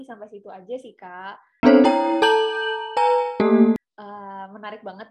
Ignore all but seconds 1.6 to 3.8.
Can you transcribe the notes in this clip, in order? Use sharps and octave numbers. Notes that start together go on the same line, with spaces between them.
B3 C4 D4 A4 C5 C#5
E4 C#5 G5 A#5
A4 A5 A#5 G6 F#7
B4 G#5 A#5
A3 A#3 G4 A4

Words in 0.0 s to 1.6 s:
sampai situ aja sih Kak.